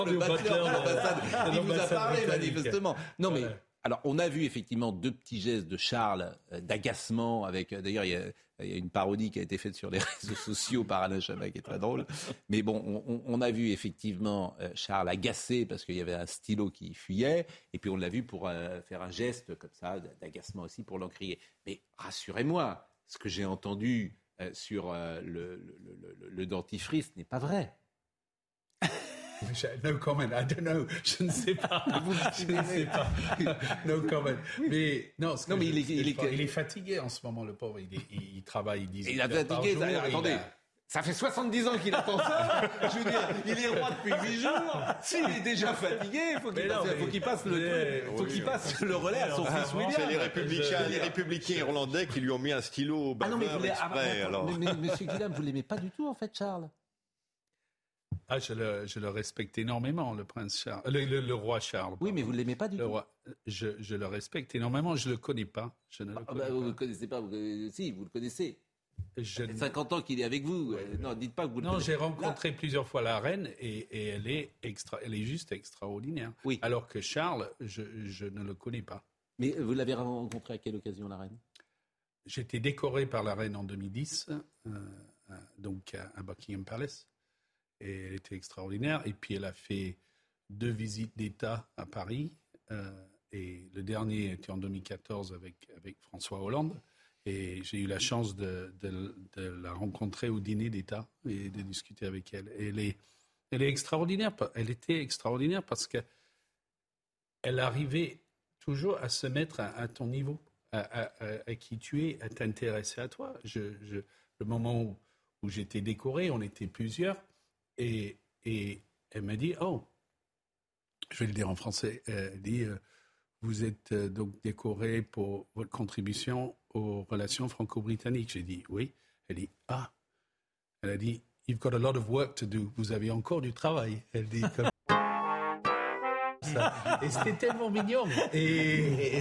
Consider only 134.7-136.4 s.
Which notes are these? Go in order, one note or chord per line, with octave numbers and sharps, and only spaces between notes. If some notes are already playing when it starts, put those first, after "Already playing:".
F2 C#3 G#3 C5 A5 C#6
D#3
C2 G4 B4 E5
C4